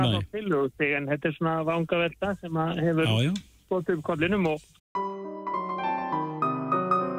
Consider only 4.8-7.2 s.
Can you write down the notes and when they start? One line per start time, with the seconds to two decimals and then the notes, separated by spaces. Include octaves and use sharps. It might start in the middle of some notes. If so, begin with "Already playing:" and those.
4.95 G3 B5
5.24 D#4
5.47 B5
5.53 F#3 C6
5.69 C6
5.78 G5
5.83 C4 A5
5.98 A5
6.12 D#3 B5
6.42 C3 D#6
6.72 F#3 D#6
6.91 D#6
7.01 C4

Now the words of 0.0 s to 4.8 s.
tilhugusteg en þetta er svona vangavelta sem hefur stótt upp kollinum og